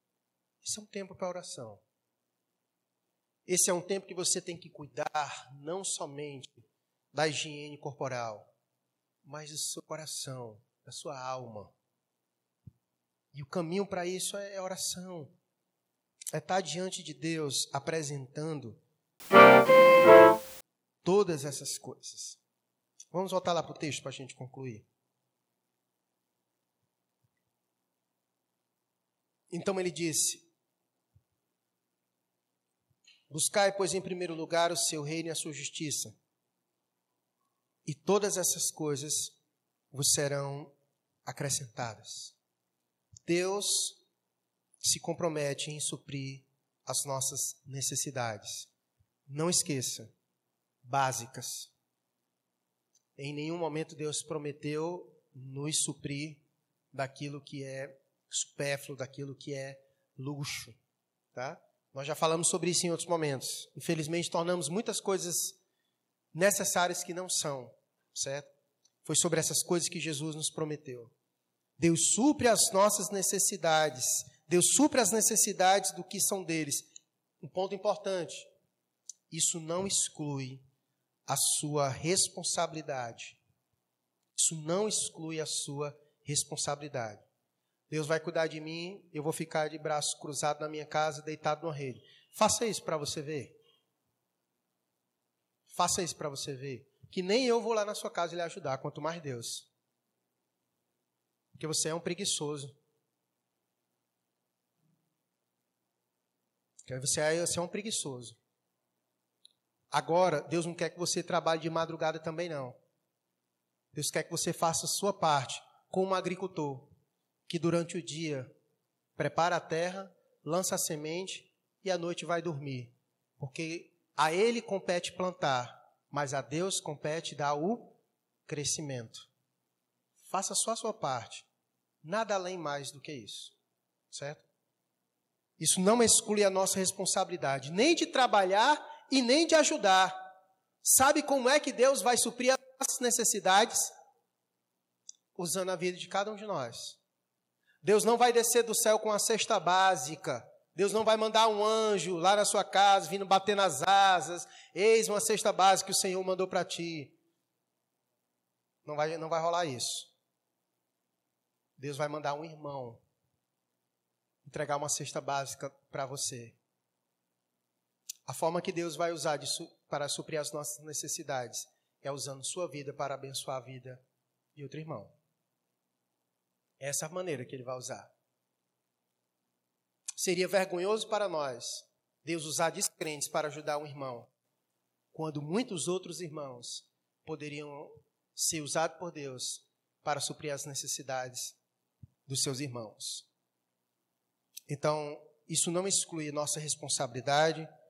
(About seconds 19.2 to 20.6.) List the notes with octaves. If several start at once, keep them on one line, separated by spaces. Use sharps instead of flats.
C3 G3 A#3 D4 G4 D5
C5
A2 F3 A3 E4 A4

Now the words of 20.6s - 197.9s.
todas essas coisas. Vamos voltar lá para o texto para a gente concluir. Então ele disse: Buscai, pois, em primeiro lugar o seu reino e a sua justiça, e todas essas coisas vos serão acrescentadas. Deus se compromete em suprir as nossas necessidades. Não esqueça, básicas. Em nenhum momento Deus prometeu nos suprir daquilo que é supérfluo, daquilo que é luxo, tá? Nós já falamos sobre isso em outros momentos. Infelizmente, tornamos muitas coisas necessárias que não são, certo? Foi sobre essas coisas que Jesus nos prometeu. Deus supre as nossas necessidades. Deus supre as necessidades do que são deles. Um ponto importante. Isso não exclui a sua responsabilidade. Isso não exclui a sua responsabilidade. Deus vai cuidar de mim, eu vou ficar de braço cruzado na minha casa, deitado numa rede. Faça isso para você ver. Faça isso para você ver. Que nem eu vou lá na sua casa lhe ajudar, quanto mais Deus. Porque você é um preguiçoso. Você é, você é um preguiçoso. Agora, Deus não quer que você trabalhe de madrugada também, não. Deus quer que você faça a sua parte, como agricultor, que durante o dia prepara a terra, lança a semente e à noite vai dormir. Porque a ele compete plantar, mas a Deus compete dar o crescimento. Faça só a sua parte. Nada além mais do que isso. Certo? Isso não exclui a nossa responsabilidade, nem de trabalhar e nem de ajudar. Sabe como é que Deus vai suprir as nossas necessidades? Usando a vida de cada um de nós. Deus não vai descer do céu com a cesta básica. Deus não vai mandar um anjo lá na sua casa, vindo bater nas asas. Eis uma cesta básica que o Senhor mandou para ti. Não vai, não vai rolar isso. Deus vai mandar um irmão entregar uma cesta básica para você. A forma que Deus vai usar su para suprir as nossas necessidades é usando sua vida para abençoar a vida de outro irmão. Essa é maneira que ele vai usar. Seria vergonhoso para nós Deus usar descrentes para ajudar um irmão, quando muitos outros irmãos poderiam ser usados por Deus para suprir as necessidades dos seus irmãos. Então, isso não exclui nossa responsabilidade